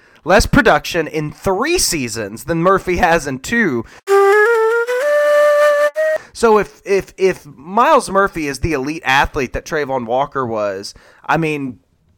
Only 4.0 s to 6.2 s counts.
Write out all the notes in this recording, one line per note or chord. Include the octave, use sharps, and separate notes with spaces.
G4
G#4
A#4
A4
A#4
B4
D5
D#5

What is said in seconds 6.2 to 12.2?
So if if if Myles Murphy is the elite athlete that Travon Walker was, I mean,